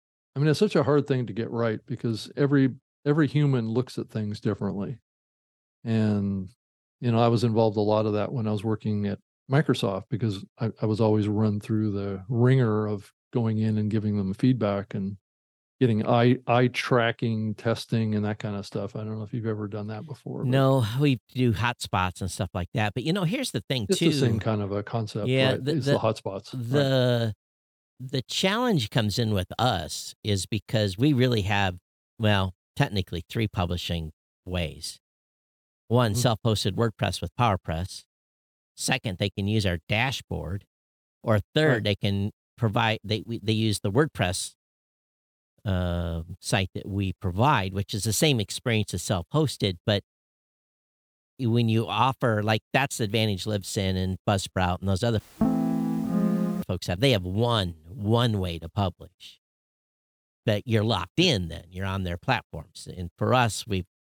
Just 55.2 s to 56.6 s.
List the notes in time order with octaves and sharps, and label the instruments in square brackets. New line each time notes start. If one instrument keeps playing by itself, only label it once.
[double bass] E3 [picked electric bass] A3 A#3 C4
[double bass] F3 G#3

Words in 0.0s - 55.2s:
I mean, it's such a hard thing to get right because every every human looks at things differently. And you know, I was involved a lot of that when I was working at Microsoft because I, I was always run through the ringer of going in and giving them feedback and getting eye eye tracking testing and that kind of stuff. I don't know if you've ever done that before. but No, we do hotspots and stuff like that. But you know, here's the thing it's too. the same kind of a concept. Yeah, right? the- it's the- the, hotspots. right. the the challenge comes in with us is because we really have well technically three publishing ways one Mhm. self-hosted wordpress with powerpress second they can use our dashboard or third Right. they can provide they we, they use the wordpress uh, site that we provide which is the same experience as self-hosted but when you offer like that's the advantage Libsyn and Buzzsprout and those other